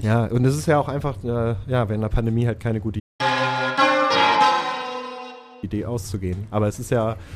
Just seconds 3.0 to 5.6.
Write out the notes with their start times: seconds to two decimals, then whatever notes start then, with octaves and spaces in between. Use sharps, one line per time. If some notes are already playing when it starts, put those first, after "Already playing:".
3.20 B2
3.77 C4 D4
4.10 F#2 A2 A#4
4.40 B3